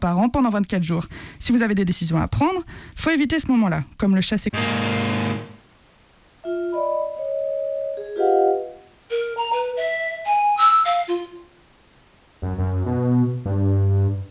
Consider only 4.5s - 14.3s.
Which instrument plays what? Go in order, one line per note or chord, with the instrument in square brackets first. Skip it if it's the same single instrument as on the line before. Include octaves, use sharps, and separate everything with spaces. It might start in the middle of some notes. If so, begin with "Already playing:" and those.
[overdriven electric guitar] G#2 A#3
[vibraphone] F4 E5
D5 D#5 B5
C#5 D#5
G#4
F4 G4 B4 D#5 F5 F#5
[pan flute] A#4
A#5
B4
E5
G#5
E6
F5
F4
[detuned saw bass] F#2
F#2
B2
G2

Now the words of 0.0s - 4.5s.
par an pendant 24 jours. Si vous avez des décisions à prendre, faut éviter ce moment-là, comme le chassé